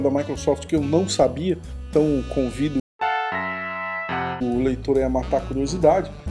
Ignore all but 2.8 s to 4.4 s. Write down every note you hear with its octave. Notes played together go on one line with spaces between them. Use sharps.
A4 F5 F#5 A5
F#2 E5 A#6
F2 C3 F#5